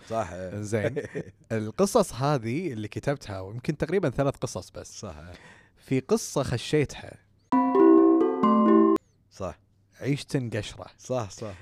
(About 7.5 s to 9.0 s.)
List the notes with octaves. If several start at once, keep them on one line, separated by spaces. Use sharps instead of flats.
C4 B5
E4 G4
C4
F#4 A4
A3 C6
E4 G4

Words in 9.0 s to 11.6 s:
صح. عيشت قشرة. صح صح.